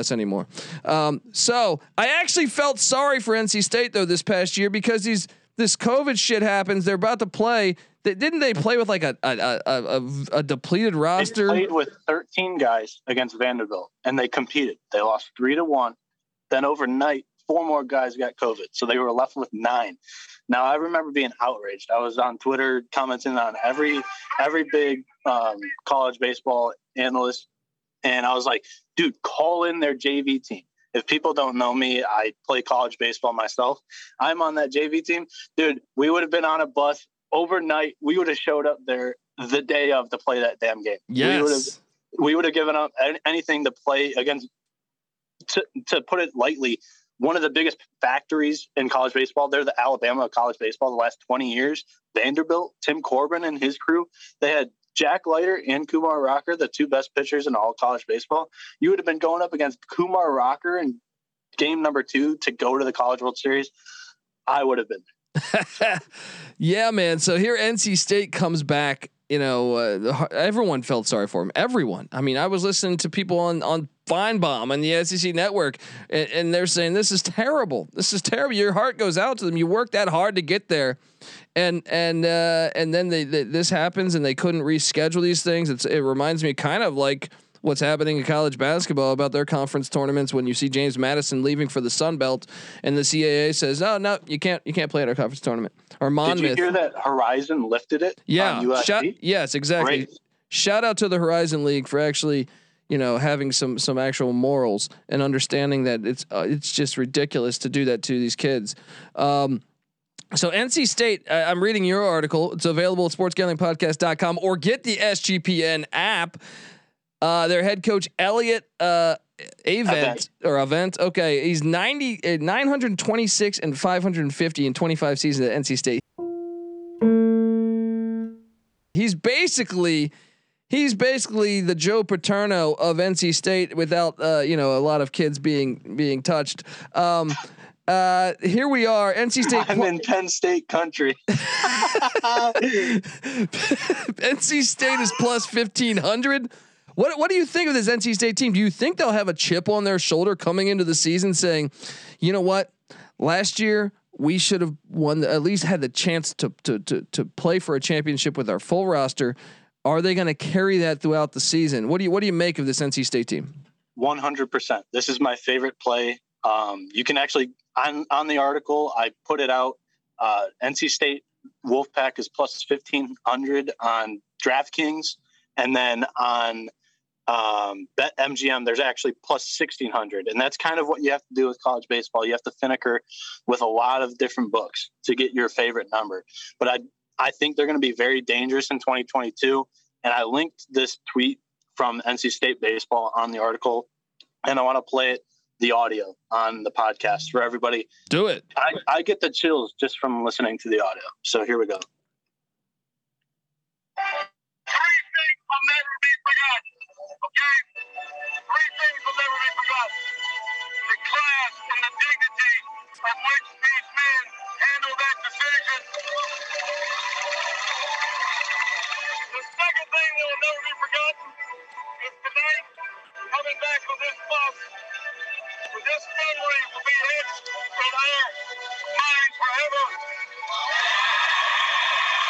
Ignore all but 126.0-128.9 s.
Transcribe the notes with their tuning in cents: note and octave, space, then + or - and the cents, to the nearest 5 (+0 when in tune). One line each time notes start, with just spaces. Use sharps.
F4 -25
A3 +40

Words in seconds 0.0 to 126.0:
us anymore. Um, so I actually felt sorry for NC State though this past year because these this COVID shit happens. They're about to play. They, didn't they play with like a a, a, a, a depleted roster? They played with 13 guys against Vanderbilt and they competed. They lost three to one. Then overnight, four more guys got COVID. So they were left with nine. Now I remember being outraged. I was on Twitter commenting on every every big um, college baseball analyst, and I was like, "Dude, call in their JV team." If people don't know me, I play college baseball myself. I'm on that JV team, dude. We would have been on a bus overnight. We would have showed up there the day of to play that damn game. We would have Yes. we would have given up anything to play against. To, to put it lightly, one of the biggest factories in college baseball. They're the Alabama of college baseball. The last twenty years, Vanderbilt, Tim Corbin and his crew. They had Jack Leiter and Kumar Rocker, the two best pitchers in all college baseball. You would have been going up against Kumar Rocker in game number two to go to the College World Series. I would have been. yeah, man. So here NC State comes back. You know, uh, everyone felt sorry for him. Everyone. I mean, I was listening to people on on Finebaum and the SEC network, and, and they're saying this is terrible. This is terrible. Your heart goes out to them. You worked that hard to get there, and and uh, and then they, they, this happens, and they couldn't reschedule these things. It's, it reminds me kind of like what's happening in college basketball about their conference tournaments when you see James Madison leaving for the Sun Belt and the CAA says, "No, no, you can't you can't play at our conference tournament." Or Monmouth. Did you hear that Horizon lifted it? Yeah. Shout, yes, exactly. Great. Shout out to the Horizon League for actually, you know, having some some actual morals and understanding that it's uh, it's just ridiculous to do that to these kids. Um, so NC State, I, I'm reading your article. It's available at sportsgamblingpodcast.com or get the SGPN app. Uh, their head coach Elliott uh, Avent Avent. or Avent. Okay, he's 90, uh, 926 and 550 in 25 seasons at NC State.